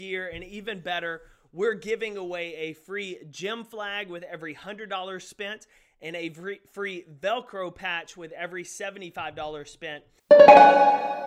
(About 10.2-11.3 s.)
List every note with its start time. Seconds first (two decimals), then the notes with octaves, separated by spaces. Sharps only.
10.31 D5
10.39 C#5
10.48 G#5
10.57 F#5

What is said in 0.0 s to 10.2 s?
gear, and even better, we're giving away a free gym flag with every $100 spent and a free Velcro patch with every $75 spent.